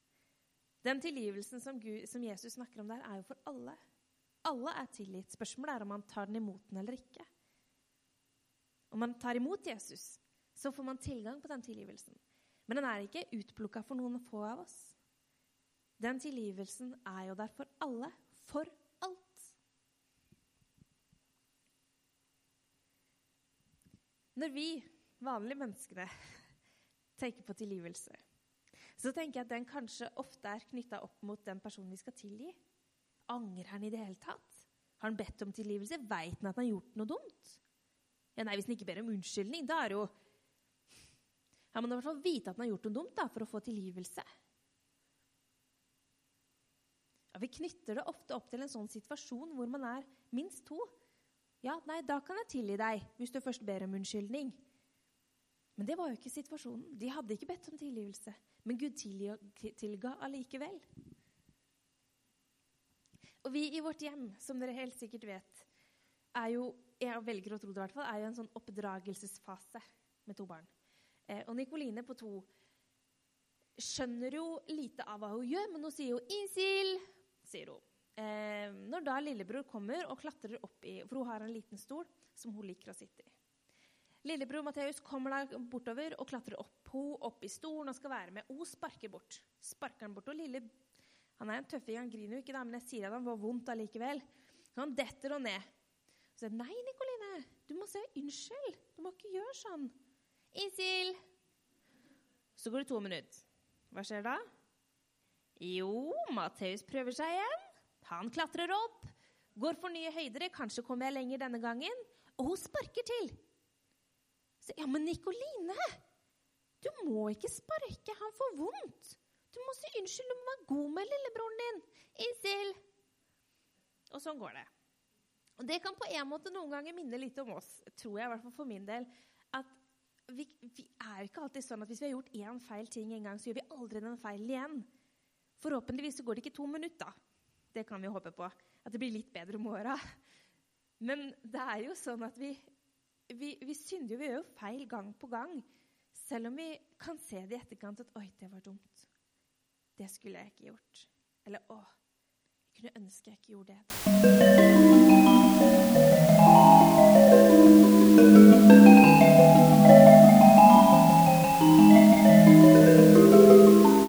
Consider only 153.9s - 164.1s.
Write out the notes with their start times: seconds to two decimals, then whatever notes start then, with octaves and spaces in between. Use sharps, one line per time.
154.06 G3
154.23 G3 B4
154.41 G3 C#5
154.58 E4 D#5
154.76 D#4
154.92 B3
155.09 G3 G5
155.26 B3 B5
155.43 G3
155.60 A#3 C#5
155.78 A#3
155.95 D#3 C#5
156.12 E3 D#5
156.29 G#3 E5
156.39 G#5
156.47 E4 G5
156.55 A#5
156.63 C#4 G#5
156.72 G5
156.80 E4 E5
156.98 G#3 D#5
157.15 G#3 C#5
157.28 C#5
157.32 E4 B4
157.50 D#4
157.66 G#3
157.83 D#4
158.01 D#4
158.18 G#3 A#4
158.35 G#3 G#4
158.52 G#3
158.70 C#4 B4
158.86 C#4 G5
158.97 G5
159.04 D#3 G#5
159.21 G3 E5
159.38 D#3
159.55 B3
159.72 G#3
159.85 D#5
159.89 B3 C#5
160.06 G#3 E5
160.24 A#3
160.29 E5
160.41 G3 G5
160.58 A#3 G#5
160.70 B5
160.76 C#4
160.81 B5
160.92 E3 G#5
161.09 E3 G#5
161.26 E3 G5
161.44 E3 G#5
161.61 D#4 A#5
161.78 G#3 G#5
161.90 D#5
161.96 G#3 E5
162.12 G#3 E5
162.25 C#5
162.29 E3 D#5
162.47 D#4 E5
162.63 D#4 C#5
162.75 A#4
162.81 E3
162.86 B4
162.98 G#3 A#4
163.15 E4 G4
163.32 G#3 G#4
163.50 G#3 G4
163.67 E4
163.84 C#4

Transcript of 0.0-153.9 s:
Den tilgivelsen som, Gud, som Jesus snakker om der, er jo for alle. Alle er tilgitt. Spørsmålet er om man tar den imot den eller ikke. Om man tar imot Jesus, så får man tilgang på den tilgivelsen. Men den er ikke utplukka for noen få av oss. Den tilgivelsen er jo der for alle. For alt. Når vi vanlige menneskene tenker på tilgivelse, så tenker jeg at den kanskje ofte er knytta opp mot den personen vi skal tilgi. Angrer han i det hele tatt? Har han bedt om tilgivelse? Veit han at han har gjort noe dumt? Ja, nei, Hvis han ikke ber om unnskyldning, da er det jo Ja, må i hvert fall vite at han har gjort noe dumt da, for å få tilgivelse. Ja, Vi knytter det ofte opp til en sånn situasjon hvor man er minst to. Ja, nei, da kan jeg tilgi deg, hvis du først ber om unnskyldning. Men det var jo ikke situasjonen. De hadde ikke bedt om tilgivelse. Men Gud tilga allikevel. Og vi i vårt hjem, som dere helt sikkert vet, er jo jeg velger å tro det i hvert fall, er jo en sånn oppdragelsesfase med to barn. Eh, og Nikoline på to skjønner jo lite av hva hun gjør, men hun sier jo 'Insil', sier hun. Eh, når da lillebror kommer og klatrer opp i For hun har en liten stol som hun liker å sitte i. Lillebror Matheus kommer da bortover og klatrer opp hun opp i stolen og skal være med. Hun sparker bort. Sparker han bort, og lille, Han er en tøffing, han griner jo ikke, da, men jeg sier at han var vondt allikevel. Så han detter og ned. Så sier, Nei, Nikoline, du må si unnskyld. Du må ikke gjøre sånn. Isil! Så går det to minutter. Hva skjer da? Jo, Matheus prøver seg igjen. Han klatrer opp, går for nye høyder. Kanskje kommer jeg lenger denne gangen. Og hun sparker til. Så, ja, men Nikoline, du må ikke sparke. Han får vondt. Du må si unnskyld. Du må være god med lillebroren din. Isil. Og sånn går det. Og Det kan på en måte noen ganger minne litt om oss, tror jeg, i hvert fall for min del. at vi, vi er ikke alltid sånn at hvis vi har gjort én feil ting en gang, så gjør vi aldri den feilen igjen. Forhåpentligvis så går det ikke to minutter. Det kan vi håpe på. At det blir litt bedre om åra. Men det er jo sånn at vi, vi, vi synder jo, vi gjør jo feil gang på gang. Selv om vi kan se det i etterkant at 'oi, det var dumt'. Det skulle jeg ikke gjort. Eller 'å, jeg kunne ønske jeg ikke gjorde det'.